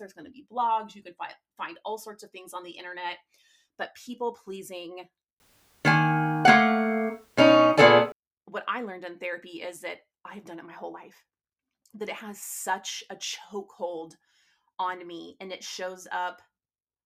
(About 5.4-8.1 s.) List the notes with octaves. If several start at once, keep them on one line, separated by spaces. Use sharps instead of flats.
D#3 A#3 G#5
A3 A#3 F5 F#5
B2 C#4 D#4
A#2 B3 G#4 A4 D5 G#5